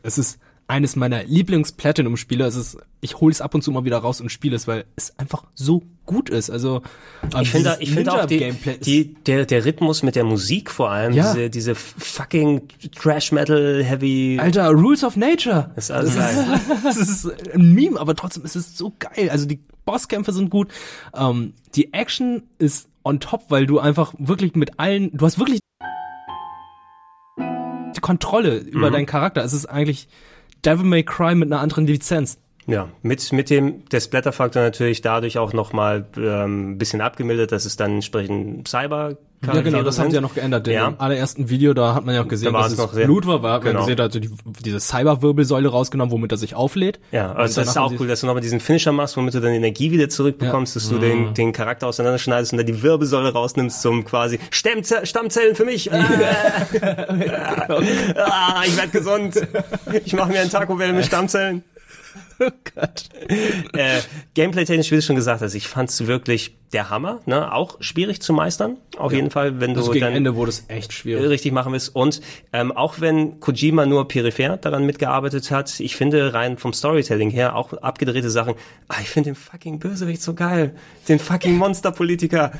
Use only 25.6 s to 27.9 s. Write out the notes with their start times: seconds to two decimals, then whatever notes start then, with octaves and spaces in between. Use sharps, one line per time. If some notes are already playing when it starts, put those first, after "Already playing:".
25.81 F#5 G#5 A5 G6
26.28 G#5 A5 C6 G7
27.37 E3 B3 C4 E5 F#5 D#7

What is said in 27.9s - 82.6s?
die Kontrolle über Mhm. deinen Charakter. Es ist eigentlich Devil May Cry mit einer anderen Lizenz. Ja, mit, mit dem, der Splatter-Faktor natürlich dadurch auch nochmal ähm, ein bisschen abgemildert, dass es dann entsprechend cyber Ja, genau, das haben sie ja noch geändert. In Ja. dem allerersten Video, da hat man ja auch gesehen, Da dass es noch sehr- Blut war, war genau. genau. gesehen, also die, diese Cyberwirbelsäule rausgenommen, womit er sich auflädt. Ja, also das ist auch cool, dass du nochmal diesen Finisher machst, womit du dann Energie wieder zurückbekommst, dass du Mhm. den, den Charakter auseinanderschneidest und dann die Wirbelsäule rausnimmst zum quasi Stammze Stammzellen für mich. Ah, ah, ich werd gesund. Ich mache mir einen Taco Bell mit Stammzellen. Oh Gott. Äh, Gameplay-technisch, wie du schon gesagt hast, ich fand's wirklich der Hammer, ne? Auch schwierig zu meistern, auf jeden Fall, wenn Also du gegen dann Ende wurde es echt schwierig. richtig machen willst. Und ähm, auch wenn Kojima nur peripher daran mitgearbeitet hat, ich finde rein vom Storytelling her auch abgedrehte Sachen, ah, ich finde den fucking Bösewicht so geil. Den fucking Monsterpolitiker.